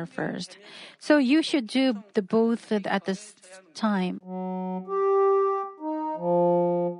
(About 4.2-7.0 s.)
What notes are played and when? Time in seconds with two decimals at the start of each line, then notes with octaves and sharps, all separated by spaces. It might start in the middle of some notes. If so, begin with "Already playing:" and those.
4.23 F#3
4.87 G4
5.80 D#4
6.17 F3